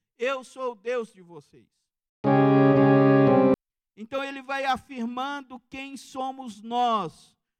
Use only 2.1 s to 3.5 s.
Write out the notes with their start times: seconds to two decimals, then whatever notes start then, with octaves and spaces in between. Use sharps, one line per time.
2.24 C#3 G#3 C#4 G4
2.76 C#3 G#3 C#4 G4
3.27 C3 G3 C4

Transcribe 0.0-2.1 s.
eu sou o Deus de vocês.